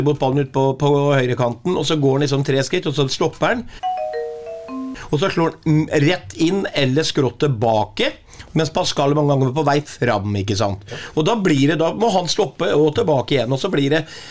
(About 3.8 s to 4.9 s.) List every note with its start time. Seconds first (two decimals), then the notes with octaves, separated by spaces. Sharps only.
3.83 F#5
3.97 D#5
4.13 A#4
4.46 E5
4.68 C4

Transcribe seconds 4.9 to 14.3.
og så slår han mm, rett inn eller skrått tilbake. Mens Pascal mange ganger er på vei fram. ikke sant? Og Da blir det, da må han stoppe og tilbake igjen. og så blir Det